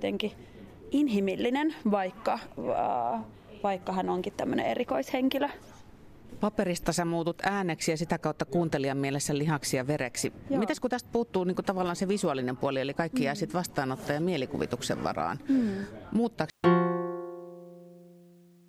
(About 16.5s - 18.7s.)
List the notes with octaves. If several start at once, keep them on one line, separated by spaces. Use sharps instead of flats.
F3 F#4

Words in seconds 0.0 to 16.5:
jotenkin inhimillinen, vaikka, äh, vaikka hän onkin tämmöinen erikoishenkilö. Paperista sä muutut ääneksi ja sitä kautta kuuntelijan mielessä lihaksi ja vereksi. Joo. Mitäs kun tästä puuttuu niin kuin tavallaan se visuaalinen puoli, eli kaikki mm. jää sitten vastaanottajan mielikuvituksen varaan? Mm. Muuttaako